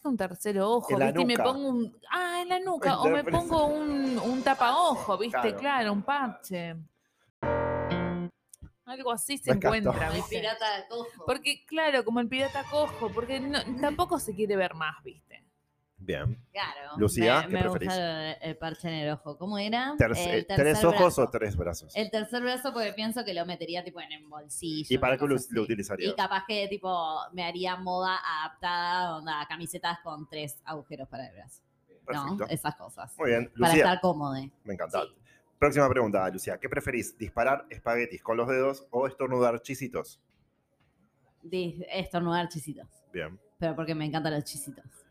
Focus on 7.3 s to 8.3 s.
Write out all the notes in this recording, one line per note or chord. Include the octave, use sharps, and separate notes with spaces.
E1 D4 A#4
F3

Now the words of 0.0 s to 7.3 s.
que un tercer ojo, En la ¿viste? Y me pongo un, ah, en la nuca, o me pongo un, un tapaojo, ¿viste? Claro. Claro. un parche.